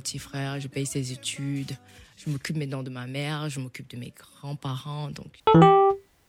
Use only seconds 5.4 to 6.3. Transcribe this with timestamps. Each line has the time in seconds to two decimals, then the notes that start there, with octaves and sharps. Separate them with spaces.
5.47 A4
5.55 E3
5.62 G4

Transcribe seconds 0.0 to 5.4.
petit frère. Je paye ses études. Je m'occupe maintenant de ma mère. Je m'occupe de mes grands-parents. Donc,